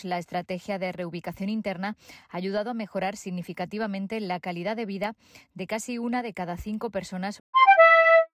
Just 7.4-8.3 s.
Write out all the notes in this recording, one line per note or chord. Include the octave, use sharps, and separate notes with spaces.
C6
G5
E5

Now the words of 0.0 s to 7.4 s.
la estrategia de reubicación interna ha ayudado a mejorar significativamente la calidad de vida de casi una de cada cinco personas